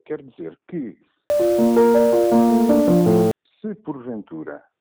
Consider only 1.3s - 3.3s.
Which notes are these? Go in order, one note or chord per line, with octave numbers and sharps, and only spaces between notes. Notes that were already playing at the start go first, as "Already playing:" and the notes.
Already playing: D5
F4
A#3
A#4
D5
F4
A#3
A3
D4
F3
A2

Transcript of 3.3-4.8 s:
se porventura,